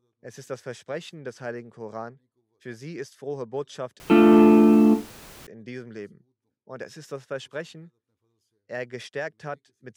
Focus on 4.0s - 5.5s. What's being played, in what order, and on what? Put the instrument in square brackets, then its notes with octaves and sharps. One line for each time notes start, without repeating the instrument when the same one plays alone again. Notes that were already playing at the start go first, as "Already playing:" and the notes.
[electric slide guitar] A3 D4 F4 A4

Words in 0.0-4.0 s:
Es ist das Versprechen des heiligen Koran, für sie ist frohe Botschaft